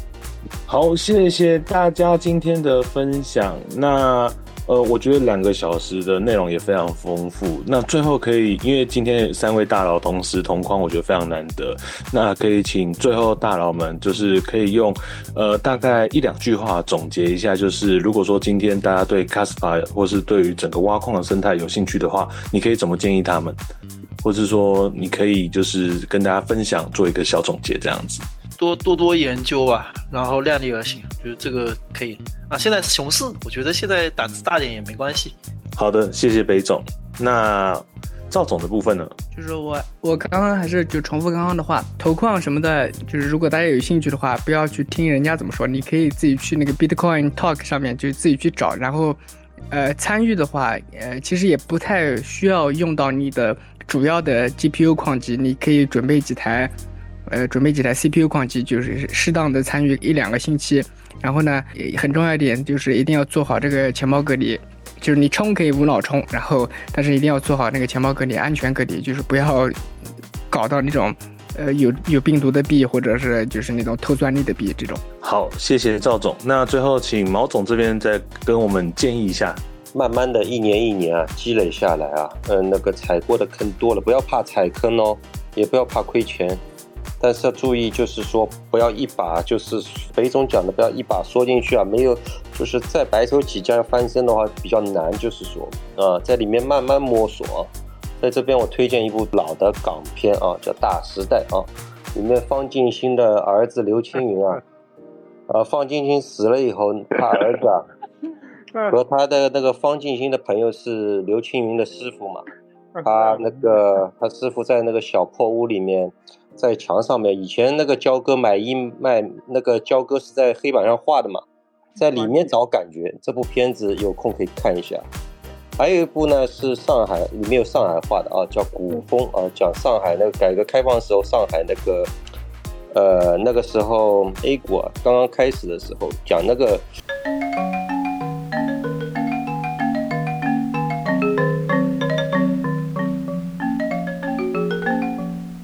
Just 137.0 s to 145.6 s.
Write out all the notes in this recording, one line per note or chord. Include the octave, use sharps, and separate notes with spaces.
C#5
C#4 D#5
F5
F5
F#3 F#5
F#5
C#4 G#5
F#5
D#3 F#5
A#3 C#4 D#5
C#5
D#3 A#4
A#4
A#3 C#4 F5
F5
F#5
D#3 G#5
F#5
A#3 C#4 F5
D#5
D#3 F5
F#5
A#3 C#4 F#5
D#3 G#5
F5
F#3 C4 D#5
G#4
D#3 C5
F#3 C4 C5
D#3 C#5
D#5
C#5
F#3 C4 C#5
D#3
F#3 C4
F3
A#3 C#4
D#5
F3 F5
C#5
A#3 C#4 C#5
F#4
F3 G#4
A#4
A#4
A#3 C#4 C5
F#5
F3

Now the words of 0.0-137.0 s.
好，谢谢大家今天的分享。那。呃，我觉得两个小时的内容也非常丰富。那最后可以，因为今天三位大佬同时同框，我觉得非常难得。那可以请最后大佬们，就是可以用 呃大概一两句话总结一下，就是如果说今天大家对 Caspa 或是对于整个挖矿的生态有兴趣的话，你可以怎么建议他们？或者说你可以就是跟大家分享，做一个小总结这样子。多多多研究吧，然后量力而行，就是这个可以啊。现在是熊市，我觉得现在胆子大点也没关系。好的，谢谢北总。那赵总的部分呢？就是我，我刚刚还是就重复刚刚的话，投矿什么的，就是如果大家有兴趣的话，不要去听人家怎么说，你可以自己去那个 Bitcoin Talk 上面就自己去找。然后，呃，参与的话，呃，其实也不太需要用到你的主要的 GPU 矿机，你可以准备几台。呃，准备几台 CPU 矿机，就是适当的参与一两个星期。然后呢，很重要一点就是一定要做好这个钱包隔离，就是你充可以无脑充，然后但是一定要做好那个钱包隔离，安全隔离，就是不要搞到那种呃有有病毒的币，或者是就是那种偷专利的币这种。好，谢谢赵总。那最后请毛总这边再跟我们建议一下。慢慢的一年一年啊，积累下来啊，嗯，那个踩过的坑多了，不要怕踩坑哦，也不要怕亏钱，但是要注意，就是说不要一把，就是肥总讲的，不要一把缩进去啊，没有，就是在白手起家翻身的话比较难，就是说啊，在里面慢慢摸索。啊。在这边我推荐一部老的港片啊，叫《大时代》啊，里面方静心的儿子刘青云啊，啊，方静心死了以后，他儿子啊。和他的那个方静心的朋友是刘青云的师傅嘛？他那个他师傅在那个小破屋里面，在墙上面，以前那个焦哥买一卖那个焦哥是在黑板上画的嘛，在里面找感觉。这部片子有空可以看一下。还有一部呢是上海，里面有上海话的啊，叫《古风》啊，讲上海那个改革开放时候上海那个。呃，那个时候 A 股啊刚刚开始的时候，讲那个